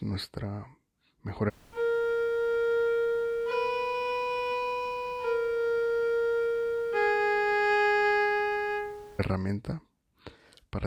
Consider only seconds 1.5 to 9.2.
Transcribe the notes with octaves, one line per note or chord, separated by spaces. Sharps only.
A#4
B4
A#4
G#4